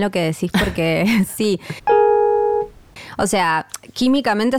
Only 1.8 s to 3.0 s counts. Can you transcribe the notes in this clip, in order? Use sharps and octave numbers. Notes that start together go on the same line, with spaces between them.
G#4 A#4 G#5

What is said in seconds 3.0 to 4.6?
o sea, químicamente